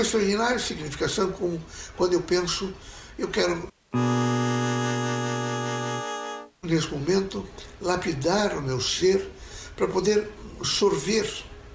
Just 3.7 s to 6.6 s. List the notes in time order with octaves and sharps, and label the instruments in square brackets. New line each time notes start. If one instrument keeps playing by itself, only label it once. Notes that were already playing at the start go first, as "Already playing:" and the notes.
[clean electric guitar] B2 [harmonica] A#3 D4 G#4